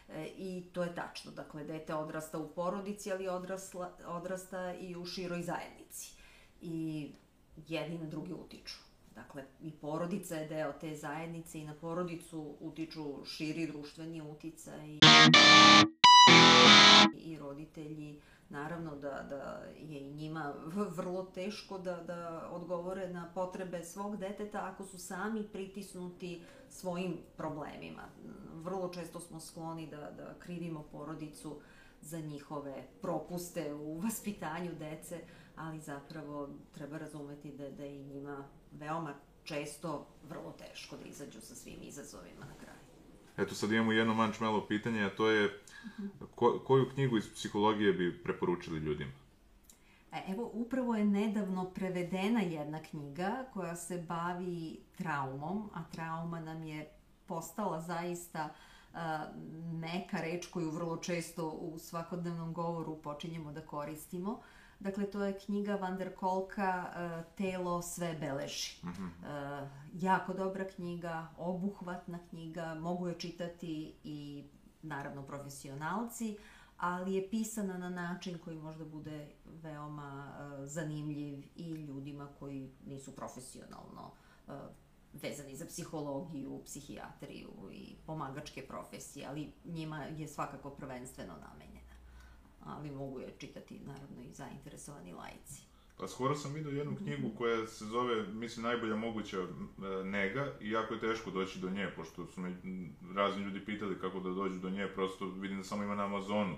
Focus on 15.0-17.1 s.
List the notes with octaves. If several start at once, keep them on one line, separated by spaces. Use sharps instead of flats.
D#3 A#3
G#2 D5
B5
B2 E3
G#3 E4